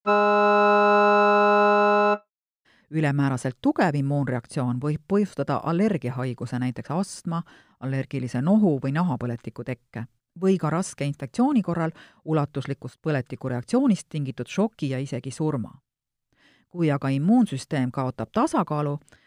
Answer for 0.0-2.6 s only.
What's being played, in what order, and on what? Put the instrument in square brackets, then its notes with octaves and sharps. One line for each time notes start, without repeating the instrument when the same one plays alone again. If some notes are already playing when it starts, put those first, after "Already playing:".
[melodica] G#3 E6